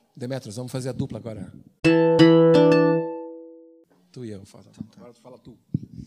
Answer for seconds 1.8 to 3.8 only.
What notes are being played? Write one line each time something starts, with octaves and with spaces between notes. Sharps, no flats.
E3 A5
E3 B5
D4 A5
A5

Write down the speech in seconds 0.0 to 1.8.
Demetrios, vamos fazer a dupla agora.